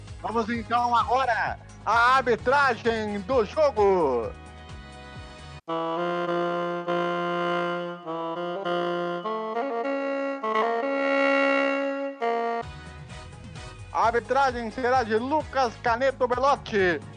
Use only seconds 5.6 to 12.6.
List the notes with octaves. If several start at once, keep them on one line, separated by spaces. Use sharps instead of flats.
E3
F3
F3
F3
E3
F3
G3
F3
A3
A#3
C#4
A#3
C#4
A3
A3
A#3
C#4
A#3